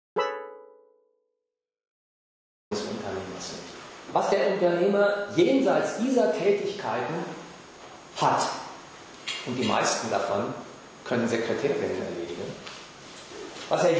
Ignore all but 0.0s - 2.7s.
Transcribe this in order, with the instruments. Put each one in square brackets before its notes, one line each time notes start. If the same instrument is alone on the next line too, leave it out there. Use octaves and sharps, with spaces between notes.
[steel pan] G#4 A4 B4 C#5 B5 E6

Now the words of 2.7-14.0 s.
des Unternehmers nicht. Was der Unternehmer jenseits dieser Tätigkeiten hat, und die meisten davon können Sekretärinnen erledigen. Was er